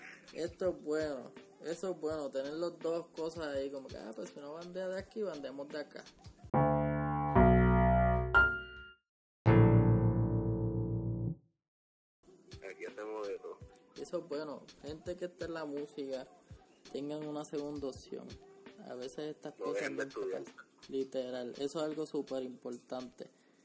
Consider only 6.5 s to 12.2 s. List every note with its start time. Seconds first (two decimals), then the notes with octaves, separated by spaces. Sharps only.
6.54 D2
7.36 B1
8.35 F6
9.46 A#1 A2 D3 F#3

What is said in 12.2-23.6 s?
Aquí hacemos de todo. Eso es bueno. Gente que está en la música tengan una segunda opción. A veces estas No cosas dejen de nunca estudiar. pasan. Literal. Eso es algo súper importante.